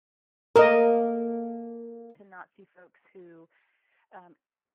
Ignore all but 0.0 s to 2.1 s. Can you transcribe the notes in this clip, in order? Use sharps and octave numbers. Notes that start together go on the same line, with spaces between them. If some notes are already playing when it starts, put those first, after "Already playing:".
A#3 A4 A#4 D#5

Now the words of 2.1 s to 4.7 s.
to not see folks who um,